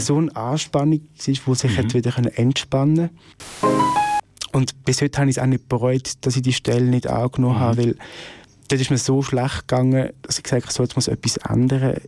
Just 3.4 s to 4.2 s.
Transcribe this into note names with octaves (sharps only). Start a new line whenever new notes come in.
C3 D#3 G#3 C4 C6
B5
G#5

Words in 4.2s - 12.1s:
Und bis heute habe ich es auch nicht bereut, dass ich die Stelle nicht angenommen Mhm. habe, weil dort ist mir so schlecht gegangen, dass ich gesagt habe, so, jetzt muss etwas ändern.